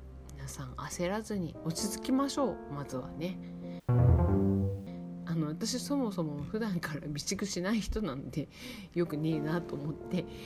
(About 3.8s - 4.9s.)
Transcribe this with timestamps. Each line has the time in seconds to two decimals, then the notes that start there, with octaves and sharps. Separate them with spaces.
3.89 B2
3.99 F2
4.09 E2
4.18 F3
4.28 G2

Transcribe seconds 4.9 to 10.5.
あの私そもそも普段から備蓄しない人なんでよくねえなと思って